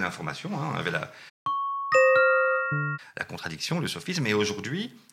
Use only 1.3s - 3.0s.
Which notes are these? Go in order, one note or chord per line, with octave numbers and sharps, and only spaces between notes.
C#6
C5 D#6 A#6 E7
F6
D3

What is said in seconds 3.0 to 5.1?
la contradiction, le sophisme. Et aujourd'hui,